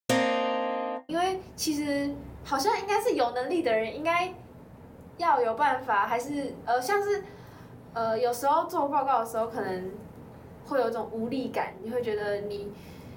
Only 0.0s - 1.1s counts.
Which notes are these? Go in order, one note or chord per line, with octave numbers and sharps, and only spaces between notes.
A#3 C4 D4 D#4